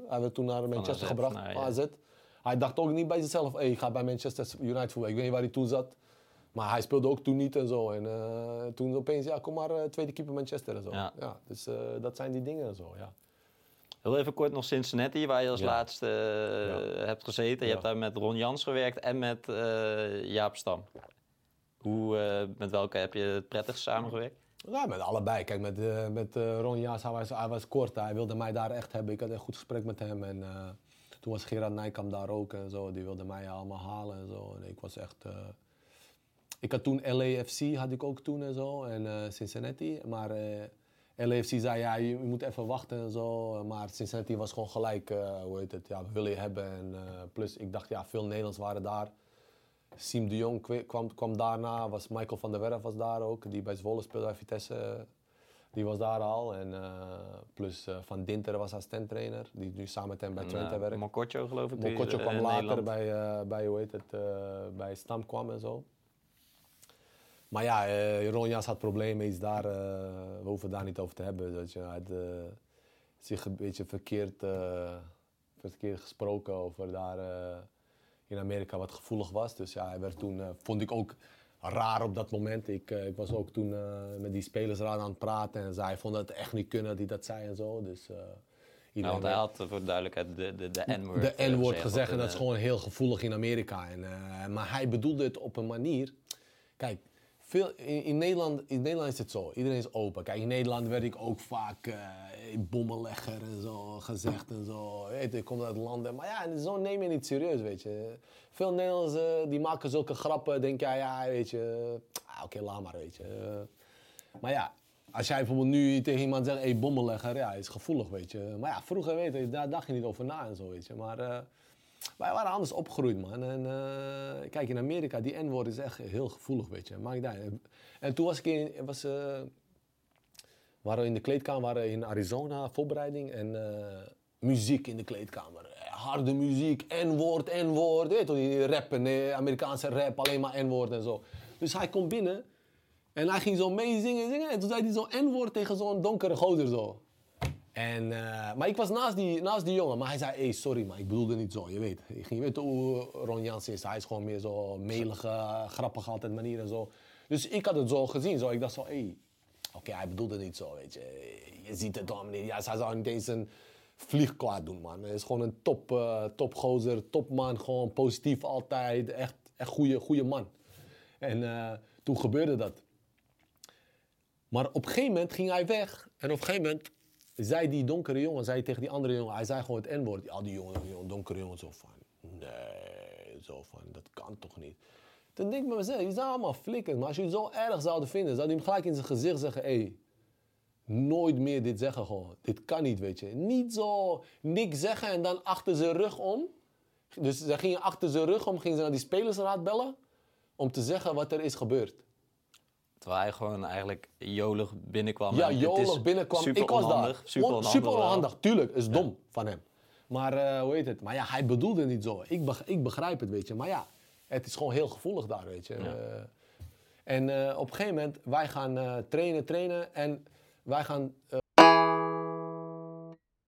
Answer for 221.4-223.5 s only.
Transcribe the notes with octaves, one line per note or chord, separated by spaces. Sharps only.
E3 G#4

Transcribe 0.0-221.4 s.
Hij werd toen naar Manchester AZ, gebracht, nou, ja. AZ. Hij dacht ook niet bij zichzelf, hey, ik ga bij Manchester United voetballen. Ik weet niet waar hij toen zat. Maar hij speelde ook toen niet en zo. En toen opeens, ja, kom maar, tweede keeper Manchester en zo. Ja. Ja. dus dat zijn die dingen en zo, ja. Heel even kort nog Cincinnati, waar je als Ja. laatste hebt gezeten. Je Ja. hebt daar met Ron Jans gewerkt en met Jaap Stam. Hoe, eh, met welke heb je het prettigst samengewerkt? Ja, met allebei. Kijk, met, eh, met eh, Ron Jaas, hij was, hij was kort. Hij wilde mij daar echt hebben. Ik had een goed gesprek met hem. En toen was Gerard Nijkamp daar ook en zo. Die wilde mij allemaal halen en zo. En ik was echt... ik had toen LAFC, had ik ook toen en zo. En Cincinnati. Maar LAFC zei, ja, je, moet even wachten en zo. Maar Cincinnati was gewoon gelijk, hoe heet het, ja, we willen je hebben. En plus, ik dacht, ja, veel Nederlands waren daar. Siem de Jong kwam, kwam daarna, was Michael van der Werf was daar ook, die bij Zwolle speelde bij Vitesse. Die was daar al. En eh, plus eh, Van Dinter was assistent-trainer, die nu samen met hem bij En, Twente werkt. Mokotjo geloof ik. Mokotjo eh, kwam later Nederland. bij, eh, bij, hoe heet het, bij Stam kwam en zo. Maar ja, eh Ron Jans had problemen iets daar. we hoeven het daar niet over te hebben. Dat je, hij had zich een beetje verkeerd, verkeerd gesproken over daar in Amerika wat gevoelig was. Dus ja, hij werd toen, eh, vond ik ook raar op dat moment. Ik, eh, ik was ook toen eh, met die spelersraad aan het praten en zij vonden het echt niet kunnen dat hij dat zei en zo. Dus, iedereen want hij had voor de duidelijkheid de, de, de N-woord de N-woord gezegd en dat is gewoon heel gevoelig in Amerika. En, maar hij bedoelde het op een manier. Kijk, veel, in, Nederland, in Nederland is het zo. Iedereen is open. Kijk, in Nederland werd ik ook vaak eh bommenlegger en zo gezegd en zo. Weet ik kom uit landen. Maar ja, zo neem je niet serieus, weet je. Veel Nederlanders eh, die maken zulke grappen. Denk jij, ja, weet je. ah, Oké, laat maar, weet je. Maar ja, als jij bijvoorbeeld nu tegen iemand zegt, hé, hey, bommenlegger, ja, is gevoelig, weet je. Maar ja, vroeger, weet je, daar dacht je niet over na en zo, weet je. Maar eh, wij waren anders opgegroeid, man. En eh, kijk, in Amerika, die N-woord is echt heel gevoelig, weet je. Niet uit. En toen was ik in, was, eh, waren we in de kleedkamer, waren in Arizona, voorbereiding. En eh, muziek in de kleedkamer. Harde muziek, N-woord, N-woord. Weet je die rappen, Amerikaanse rap, alleen maar N-woord en zo. Dus hij komt binnen en hij ging zo meezingen, zingen. En toen zei hij zo'n N-woord tegen zo'n donkere gozer zo. En, eh, maar ik was naast die, naast die jongen, maar hij zei, hey, sorry, maar ik bedoelde niet zo, je weet. Ging, weet hoe Ron Jans is, hij is gewoon meer zo melige, grappig altijd manier en zo. Dus ik had het zo gezien, zo. ik dacht zo, hey, oké, hij bedoelde niet zo, weet je. Je ziet het dan, meneer. Ja, hij zou niet eens een vlieg kwaad doen, man. Hij is gewoon een top, eh topgozer, topman, gewoon positief altijd, echt, echt goede, goede man. En eh, toen gebeurde dat. Maar op een gegeven moment ging hij weg. En op een gegeven moment zei die donkere jongen zei tegen die andere jongen, hij zei gewoon het N-woord. Ja, die jongen, jongen, donkere jongen zo van, nee, zo van, dat kan toch niet. Toen denk ik bij mezelf, die zijn allemaal flikkers. Maar als jullie zo erg zouden vinden, zou hij hem gelijk in zijn gezicht zeggen, hé, hey, nooit meer dit zeggen gewoon. Dit kan niet, weet je. Niet zo niks zeggen en dan achter zijn rug om. Dus ze gingen achter zijn rug om, gingen ze naar die spelersraad bellen om te zeggen wat er is gebeurd. Terwijl hij gewoon eigenlijk jolig binnenkwam. Ja, jolig binnenkwam. Super ik was onhandig, daar. Super On- onhandig. super onhandig, tuurlijk. is dom van hem. Maar eh, hoe heet het? Maar ja, hij bedoelde niet zo. Ik, beg- ik begrijp het, weet je. Maar ja, het is gewoon heel gevoelig daar, weet je. Eh, en eh, op een gegeven moment, wij gaan trainen, trainen. En wij gaan,